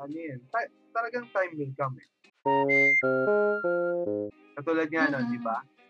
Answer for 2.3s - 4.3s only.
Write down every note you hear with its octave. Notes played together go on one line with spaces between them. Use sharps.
C#3 A#5
C7
C3 F6
G#3
F3
G#2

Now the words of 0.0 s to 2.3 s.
ano yan, ta- talagang time will come eh.